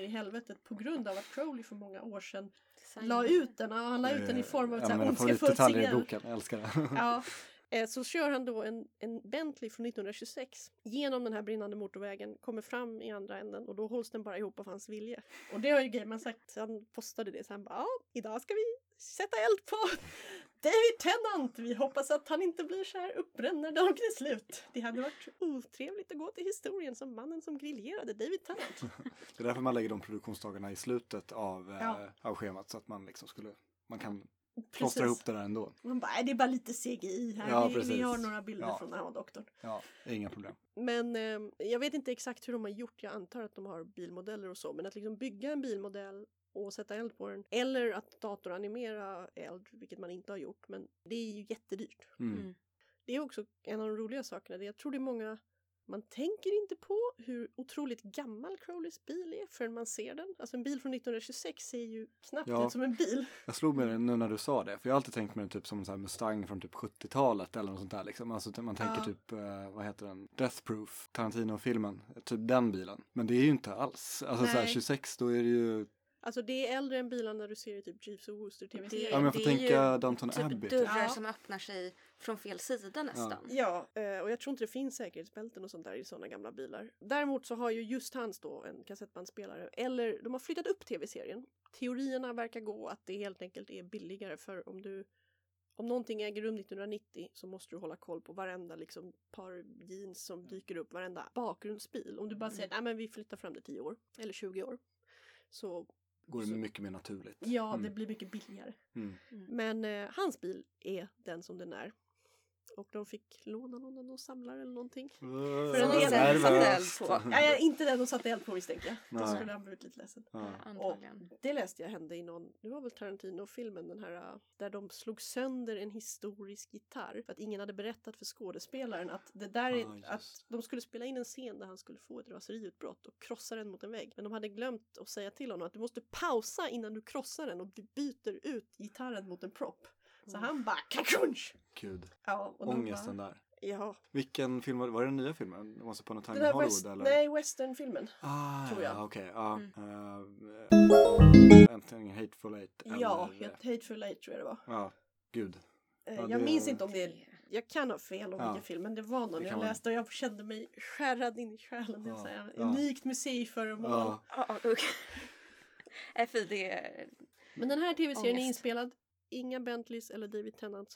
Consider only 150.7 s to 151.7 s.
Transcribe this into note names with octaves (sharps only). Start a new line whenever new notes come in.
G#3 E4 E5
G#4 C#5 E5 F5
A#4
B1 G2 D#3
G#3 C4 E4
F#2 F3 G#3 D#4 G#4 C#7